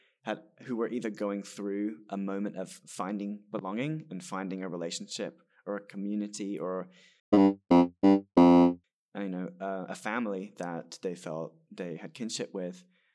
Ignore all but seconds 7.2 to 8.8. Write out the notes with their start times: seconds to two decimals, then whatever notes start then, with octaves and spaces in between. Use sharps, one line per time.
7.32 G#2
7.37 G2
7.70 F2
8.03 G2
8.36 F2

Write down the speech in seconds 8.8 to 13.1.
you know uh, a family that they felt they had kinship with